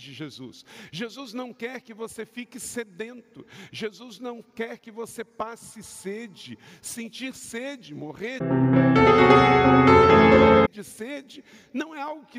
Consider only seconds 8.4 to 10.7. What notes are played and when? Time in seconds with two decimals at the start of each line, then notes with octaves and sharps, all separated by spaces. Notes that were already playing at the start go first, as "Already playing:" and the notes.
Already playing: C3 E3 C4
8.50 C3
8.73 E3 C4
8.96 E2 A4
9.07 G#4
9.18 C3 F#3 C4 F#4
9.30 G#4
9.41 E2
9.64 C3 F#3 C4
9.87 F#2 A4
10.03 A4
10.09 E3 A3 C4 G#4
10.21 A4
10.32 F#2 C5
10.42 A4
10.47 C5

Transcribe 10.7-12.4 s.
de sede, não é algo que